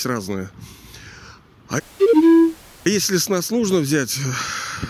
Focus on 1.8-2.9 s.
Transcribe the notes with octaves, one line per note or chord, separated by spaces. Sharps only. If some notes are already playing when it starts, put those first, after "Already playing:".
G4
A#4
D#4
E4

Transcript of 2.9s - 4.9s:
если с нас нужно взять